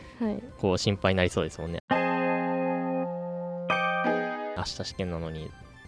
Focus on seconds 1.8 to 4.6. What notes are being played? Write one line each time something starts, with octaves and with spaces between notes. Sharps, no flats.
F3 C4 G#4 D#5 G#5 A5
D#5 G5 D6 C#7
B3 D#4 G#4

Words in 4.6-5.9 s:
明日試験なのに